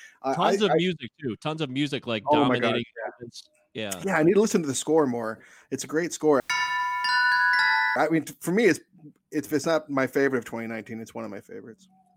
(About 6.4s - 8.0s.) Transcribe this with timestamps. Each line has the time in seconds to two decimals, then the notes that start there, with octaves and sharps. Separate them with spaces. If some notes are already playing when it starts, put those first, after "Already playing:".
6.50 B5 F6 A6 C#7
7.04 B5 F#6 A6
7.32 G#6
7.53 B6
7.59 A5 F6 A6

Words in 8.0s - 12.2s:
I mean, t- for me, it's it's it's not my favorite of 2019. It's one of my favorites.